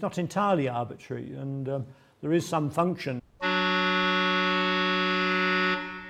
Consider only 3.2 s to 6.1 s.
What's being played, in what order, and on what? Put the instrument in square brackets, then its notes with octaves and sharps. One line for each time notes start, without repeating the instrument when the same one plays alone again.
[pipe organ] F#3 D4 F#4